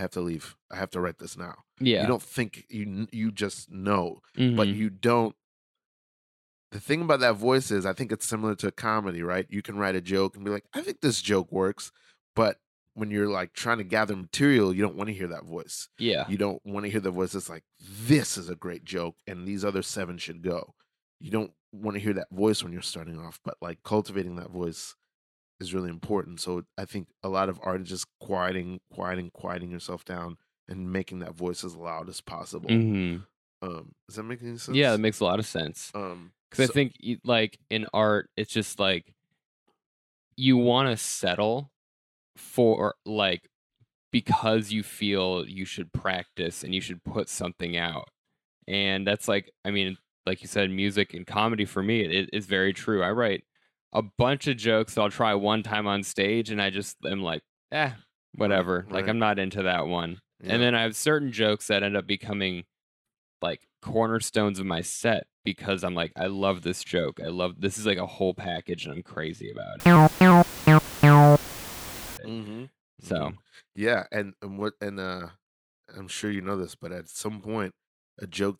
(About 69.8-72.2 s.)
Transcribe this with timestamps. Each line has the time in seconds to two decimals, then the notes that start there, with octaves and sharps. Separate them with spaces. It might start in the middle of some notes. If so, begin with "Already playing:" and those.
69.86 F3
69.96 D#3
70.21 F#3
70.31 F3
70.67 D#3
71.03 D3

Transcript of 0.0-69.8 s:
have to leave i have to write this now Yeah. you don't think you you just know but Mhm. you don't the thing about that voice is i think it's similar to comedy right you can write a joke and be like i think this joke works but when you're like trying to gather material you don't want to hear that voice yeah. you don't want to hear the voice that's like this is a great joke and these other seven should go you don't want to hear that voice when you're starting off but like cultivating that voice is really important so i think a lot of art is just quieting quieting quieting yourself down and making that voice as loud as possible Mhm. Um, does that make any sense? Yeah, that makes a lot of sense. Um, Because so- I think, like in art, it's just like you want to settle for like because you feel you should practice and you should put something out, and that's like, I mean, like you said, music and comedy for me, it is very true. I write a bunch of jokes that I'll try one time on stage, and I just am like, eh, whatever. Like right. I'm not into that one. yeah. And then I have certain jokes that end up becoming like cornerstones of my set because I'm like, I love this joke. I love this is like a whole package and I'm crazy about